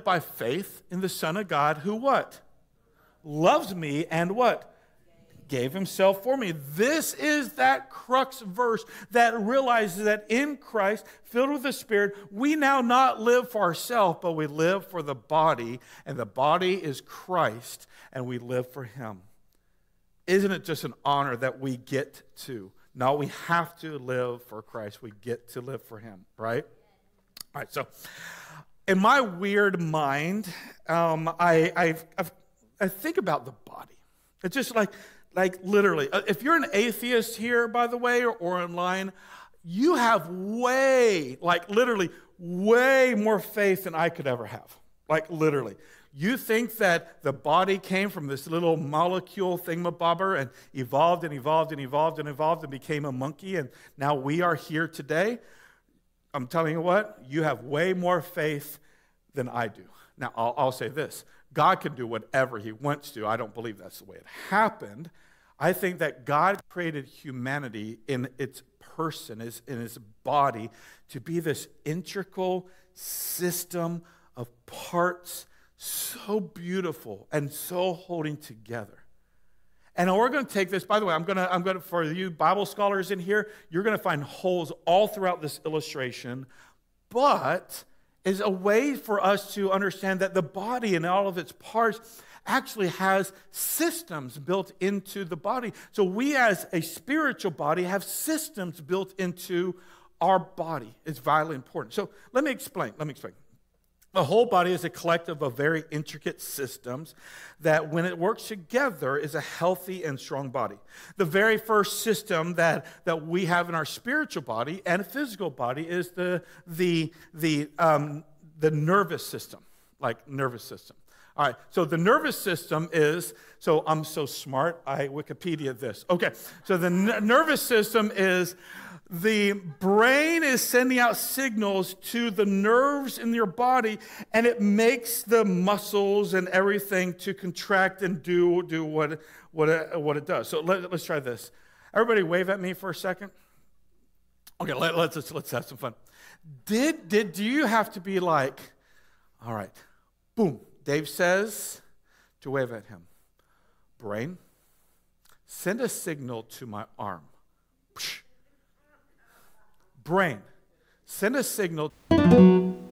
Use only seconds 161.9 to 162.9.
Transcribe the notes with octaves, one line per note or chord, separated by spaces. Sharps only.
E4
D4
F3
B3
F#3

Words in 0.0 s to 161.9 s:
by faith in the Son of God who what? Loves me and what? Gave himself for me. This is that crux verse that realizes that in Christ, filled with the Spirit, we now not live for ourselves, but we live for the body, and the body is Christ. and we live for Him. Isn't it just an honor that we get to? No, we have to live for Christ. We get to live for Him, right? All right, so in my weird mind, um, I, I've, I've, I think about the body. It's just like, like literally. Uh, if you're an atheist here, by the way, or, or online, you have way, like literally, way more faith than I could ever have. Like literally. You think that the body came from this little molecule thingamabobber and evolved and evolved and evolved and evolved and became a monkey, and now we are here today? I'm telling you what, you have way more faith than I do. Now, I'll, I'll say this God can do whatever He wants to. I don't believe that's the way it happened. I think that God created humanity in its person, in his body, to be this integral system of parts so beautiful and so holding together. And we're going to take this, by the way, I'm going to, I'm going to, for you Bible scholars in here, you're going to find holes all throughout this illustration, but is a way for us to understand that the body and all of its parts actually has systems built into the body. So we, as a spiritual body, have systems built into our body. It's vitally important. So let me explain. Let me explain. The whole body is a collective of very intricate systems that, when it works together, is a healthy and strong body. The very first system that, that we have in our spiritual body and physical body is the, the, the, um, the nervous system, like nervous system. All right, so the nervous system is, so I'm so smart, I Wikipedia this. Okay, so the n- nervous system is the brain is sending out signals to the nerves in your body, and it makes the muscles and everything to contract and do, do what, what, it, what it does. So let, us try this. Everybody, wave at me for a second. Okay, let, let's, let's have some fun. Did, did do you have to be like, all right, boom, Dave says to wave at him, Brain, send a signal to my arm. Psh. Brain, send a signal